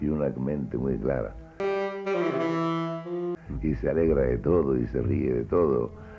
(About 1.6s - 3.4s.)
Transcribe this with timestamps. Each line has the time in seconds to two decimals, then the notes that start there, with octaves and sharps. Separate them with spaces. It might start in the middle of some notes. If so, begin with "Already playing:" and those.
Already playing: G3
2.06 G3
2.15 F3
2.22 E3
2.31 C3
2.39 E3
3.05 F3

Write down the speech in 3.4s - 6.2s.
Y se alegra de todo y se ríe de todo